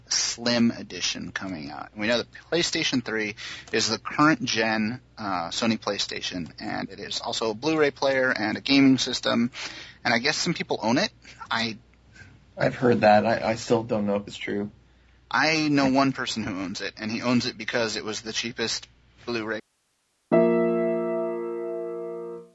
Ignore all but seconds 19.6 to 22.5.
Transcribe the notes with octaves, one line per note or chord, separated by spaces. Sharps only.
F3 A#3 E5